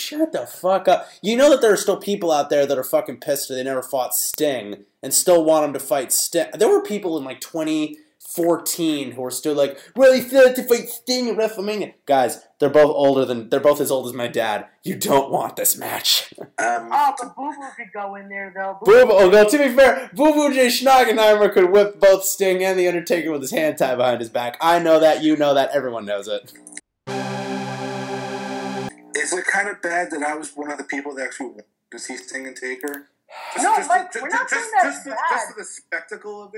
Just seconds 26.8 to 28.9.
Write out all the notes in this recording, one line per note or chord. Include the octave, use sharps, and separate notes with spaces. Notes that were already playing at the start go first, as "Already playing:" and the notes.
C3 G3 G5 G#5